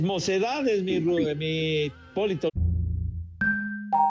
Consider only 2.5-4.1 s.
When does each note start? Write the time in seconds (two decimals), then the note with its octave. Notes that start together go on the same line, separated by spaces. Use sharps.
2.55 A1 E2 F3
3.41 G#3 G6
3.93 G5 A#5